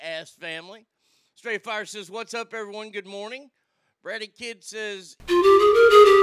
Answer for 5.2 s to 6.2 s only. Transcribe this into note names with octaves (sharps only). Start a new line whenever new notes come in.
F4
G4
G#4
A#4
G#4
G4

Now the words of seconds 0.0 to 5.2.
ass family. Straight Fire says, What's up, everyone? Good morning. Brady Kid says,